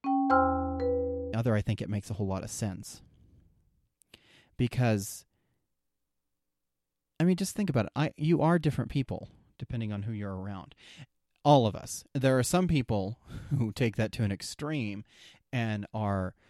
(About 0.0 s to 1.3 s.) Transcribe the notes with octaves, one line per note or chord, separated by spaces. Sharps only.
C#4 G5
E2 C5 G5 C6 E6 F6
B4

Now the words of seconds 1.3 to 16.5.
other, I think it makes a whole lot of sense. Because I mean, just think about it. I you are different people depending on who you're around. All of us. There are some people who take that to an extreme and are